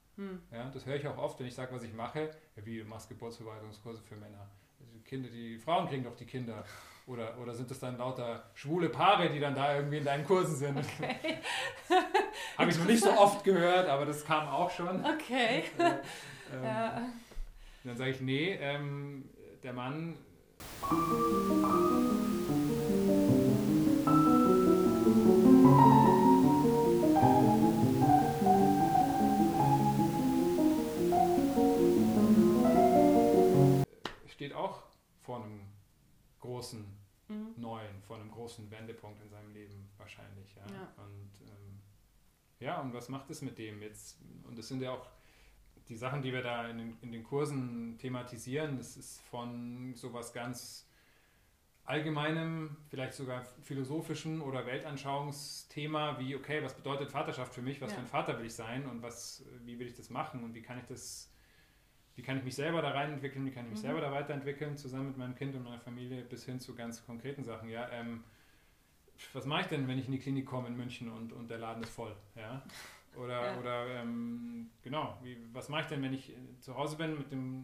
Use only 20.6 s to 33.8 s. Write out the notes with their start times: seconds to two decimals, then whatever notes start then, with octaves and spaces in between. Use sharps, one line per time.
20.83 C#6
20.91 E3 D6
21.11 A#3
21.31 G3
21.50 D#4
21.64 D6
21.70 F3 D#6
21.90 B3
22.10 G#3
22.29 F3
22.49 D3
22.69 A#3
22.89 G3
23.08 D4
23.28 C3
23.48 G#3
23.68 D#3
23.86 C#4
24.07 D#3 E6
24.27 B3
24.46 F#3
24.66 E4
24.86 A#2
25.05 A3
25.25 F#3
25.45 C4
25.64 C#3 B5
25.78 A#5
25.84 A3
25.92 A5
26.04 F#3 A#5
26.24 C4
26.43 D3
26.63 A#3
26.83 F3
27.03 D#4
27.16 G5
27.22 C3 G#5
27.42 A3
27.62 E3
27.82 C3
28.01 D3 G5
28.09 F#5
28.18 G5
28.21 A#3
28.41 G3
28.46 F#5
28.54 G5
28.61 D3
28.80 E3 G5
28.95 F#5
29.00 C#4
29.08 G5
29.20 G#3
29.39 E3
29.53 G5
29.59 C#3 G#5
29.80 G#3
29.99 E3
30.19 C4
30.38 F3
30.58 D#4
30.77 A#3
30.97 F3
31.12 F5
31.17 F3 F#5
31.37 C#4
31.56 A#3
31.76 F3
31.96 A2
32.16 G#3
32.35 F3
32.55 B3
32.65 E5
32.74 F#3 F5
32.95 D4
33.15 A#3
33.34 F#3
33.54 C#3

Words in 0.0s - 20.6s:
Hm. Ja, das höre ich auch oft, wenn ich sage, was ich mache. Ja, wie, du machst Geburtsverwaltungskurse für Männer. Also Kinder, die Frauen kriegen doch die Kinder. Oder, oder sind das dann lauter schwule Paare, die dann da irgendwie in deinen Kursen sind? Okay. Habe ich noch nicht so oft gehört, aber das kam auch schon. Okay. Äh, ähm, ja. Dann sage ich, nee, ähm, der Mann